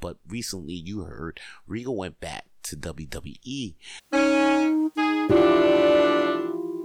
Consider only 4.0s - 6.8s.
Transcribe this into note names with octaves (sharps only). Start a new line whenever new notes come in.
C#4 D#4
D#4 G#4
B2 A3 D4 E4 F4 G4 D5